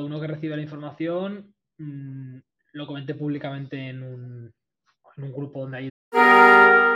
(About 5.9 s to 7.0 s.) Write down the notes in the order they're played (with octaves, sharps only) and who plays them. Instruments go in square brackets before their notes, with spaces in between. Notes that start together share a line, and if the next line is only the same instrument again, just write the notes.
[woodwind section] G3 B3 G#4 A#4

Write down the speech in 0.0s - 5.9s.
uno que recibe la información mmm, lo comente públicamente en un, en un grupo donde hay